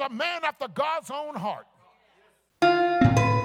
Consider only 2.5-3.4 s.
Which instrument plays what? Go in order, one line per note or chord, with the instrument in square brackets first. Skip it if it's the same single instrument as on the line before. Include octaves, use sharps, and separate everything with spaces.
[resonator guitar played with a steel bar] F4
[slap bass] A2 C4
[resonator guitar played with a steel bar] B4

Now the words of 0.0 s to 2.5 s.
a man after God's own heart.